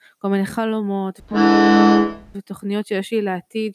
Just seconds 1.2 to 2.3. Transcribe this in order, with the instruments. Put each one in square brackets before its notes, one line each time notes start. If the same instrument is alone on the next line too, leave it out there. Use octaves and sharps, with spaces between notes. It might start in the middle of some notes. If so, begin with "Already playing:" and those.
[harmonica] D3 E3 [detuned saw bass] G#3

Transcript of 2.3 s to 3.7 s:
ותוכניות שיש לי לעתיד